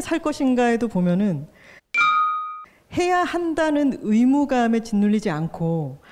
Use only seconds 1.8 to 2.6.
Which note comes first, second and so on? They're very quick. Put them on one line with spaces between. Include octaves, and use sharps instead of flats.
D7 F6 D#6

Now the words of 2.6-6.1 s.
해야 한다는 의무감에 짓눌리지 않고